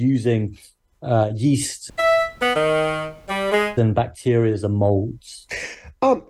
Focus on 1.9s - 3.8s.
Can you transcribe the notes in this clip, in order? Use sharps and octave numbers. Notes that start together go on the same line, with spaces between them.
E5
B3
D#3
G3
G#3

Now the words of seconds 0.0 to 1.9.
using uh, yeasts